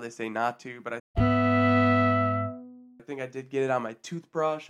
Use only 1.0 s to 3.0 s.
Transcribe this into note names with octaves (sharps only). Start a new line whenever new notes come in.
G#2 B3 E5